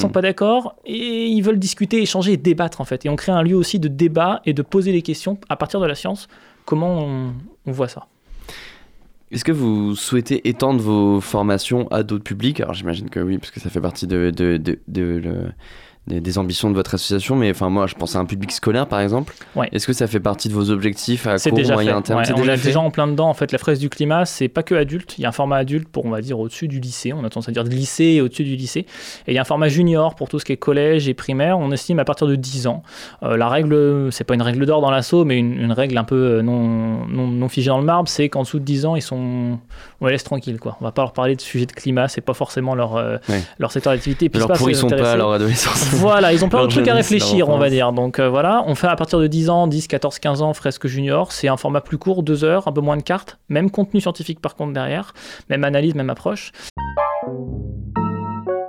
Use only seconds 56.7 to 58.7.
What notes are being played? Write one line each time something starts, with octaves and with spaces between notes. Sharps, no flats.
C#2 A#5 G6
D5 E5 G#5 A5 C6 D6
C3 B3
C2 G#2
G#2 F3 A3 A#5 E6
F#4 C#5 F#5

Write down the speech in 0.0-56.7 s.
ils sont pas d'accord et ils veulent discuter, échanger et débattre en fait. Et on crée un lieu aussi de débat et de poser des questions à partir de la science. Comment on, on voit ça? Est-ce que vous souhaitez étendre vos formations à d'autres publics? Alors j'imagine que oui, parce que ça fait partie de, de- de- des, des ambitions de votre association. Mais enfin moi, je pense à un public scolaire par exemple. Ouais. Est-ce que ça fait partie de vos objectifs à C'est court, déjà moyen fait. terme? Ouais, C'est on déjà est fait. déjà en plein dedans. En fait, la fraise du climat, c'est pas que adulte. Il y a un format adulte pour, on va dire, au-dessus du lycée. On a tendance à dire de lycée et au-dessus du lycée. Et il y a un format junior pour tout ce qui est collège et primaire. On estime à partir de 10 ans. Euh, la règle, c'est pas une règle d'or dans l'assaut, mais une, une règle un peu euh, non, non, non figée dans le marbre, c'est qu'en dessous de 10 ans, ils sont, on les laisse tranquilles, quoi. On va pas leur parler de sujets de climat. C'est pas forcément leur, euh, Ouais. leur secteur d'activité. Puis Alors pour ils sont pas à leur adolescence. Voilà, ils ont plein de trucs à réfléchir, on va dire. Donc euh, voilà, on fait à partir de 10 ans, 10, 14, 15 ans, fresque junior. C'est un format plus court, 2 heures, un peu moins de cartes. Même contenu scientifique par contre derrière, même analyse, même approche.